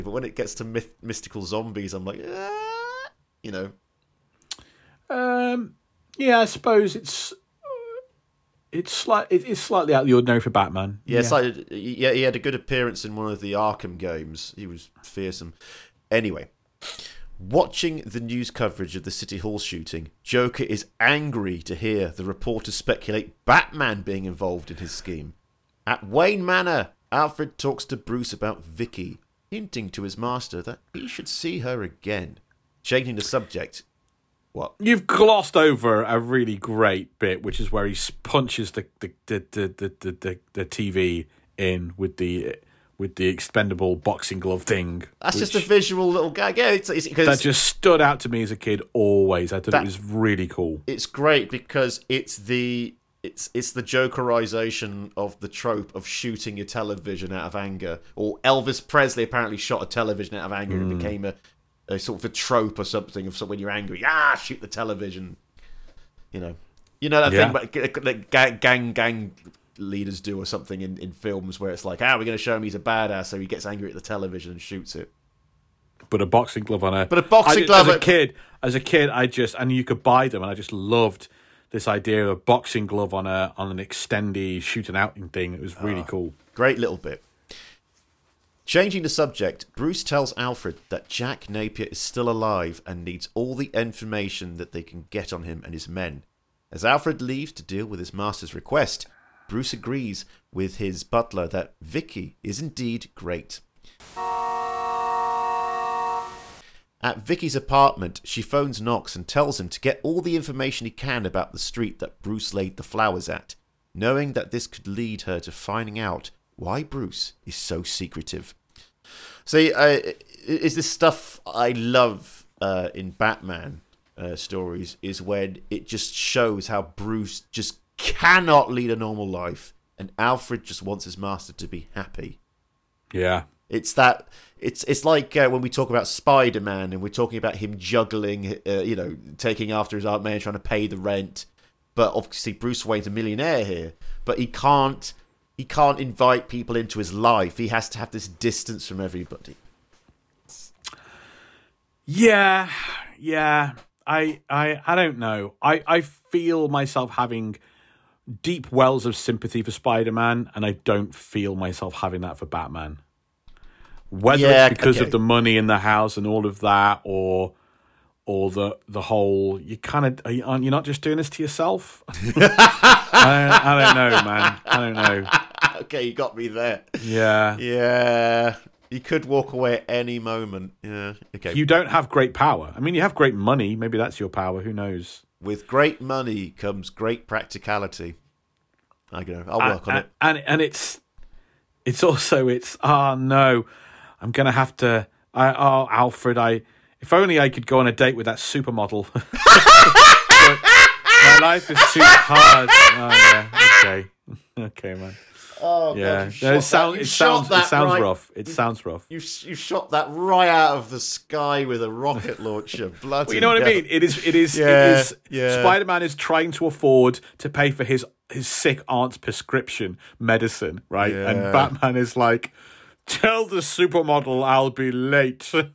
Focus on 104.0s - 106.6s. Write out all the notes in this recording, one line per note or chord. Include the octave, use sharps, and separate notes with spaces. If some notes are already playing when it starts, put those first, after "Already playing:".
A#3 F#4 A#5 E6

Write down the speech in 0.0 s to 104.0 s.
But when it gets to myth- mystical zombies, I'm like, you know, Um, yeah, I suppose it's It's slight. It is slightly out of the ordinary for Batman. Yeah, it's like yeah, he had a good appearance in one of the Arkham games. He was fearsome. Anyway, watching the news coverage of the City Hall shooting, Joker is angry to hear the reporters speculate Batman being involved in his scheme. At Wayne Manor, Alfred talks to Bruce about Vicki, hinting to his master that he should see her again. Changing the subject. What? You've glossed over a really great bit, which is where he punches the the the the the, the, the, TV in with the with the expendable boxing glove thing. That's just a visual little gag. Yeah, it's, it's, that just stood out to me as a kid. Always, I thought That- it was really cool. it's great because it's the it's it's the jokerization of the trope of shooting your television out of anger or elvis presley apparently shot a television out of anger and hmm. became a, a sort of a trope or something of so when you're angry ah shoot the television you know you know that Yeah. thing about g- like gang gang gang leaders do or something in, in films where it's like ah we're going to show him he's a badass so he gets angry at the television and shoots it But a boxing glove on her. But a boxing I, glove as a kid. As a kid, I just and you could buy them, and I just loved this idea of a boxing glove on a on an extendy shooting outing thing. It was really Ah. cool. Great little bit. Changing the subject, Bruce tells Alfred that Jack Napier is still alive and needs all the information that they can get on him and his men. As Alfred leaves to deal with his master's request, Bruce agrees with his butler that Vicki is indeed great.